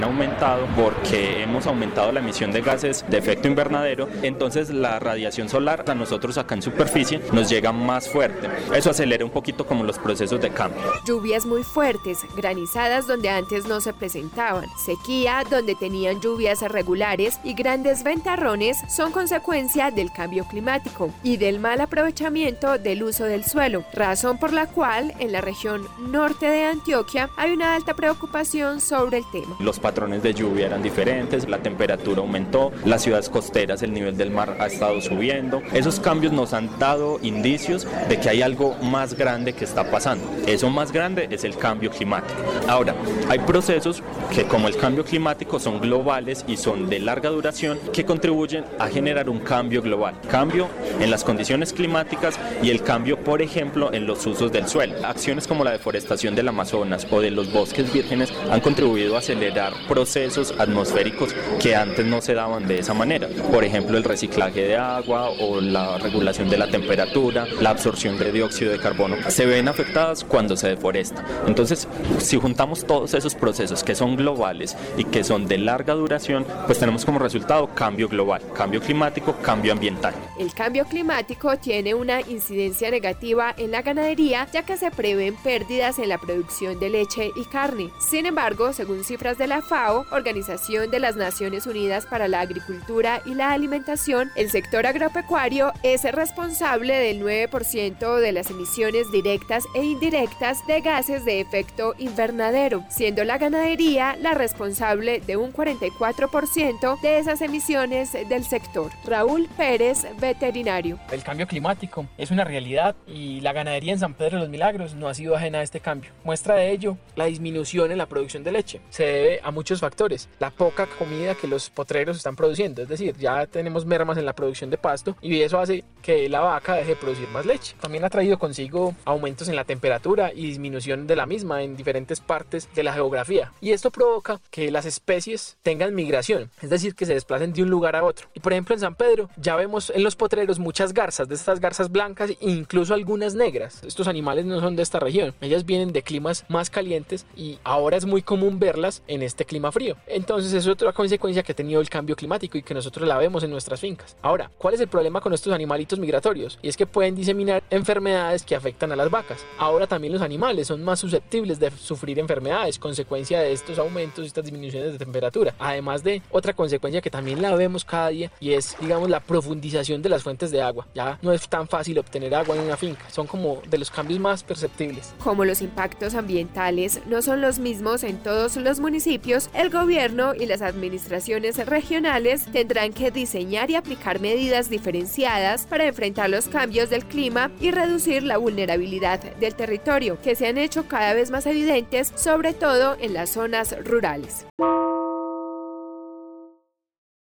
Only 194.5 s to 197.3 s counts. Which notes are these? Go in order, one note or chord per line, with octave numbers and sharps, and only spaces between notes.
E4 C5 E5 A#5 C#6 D#6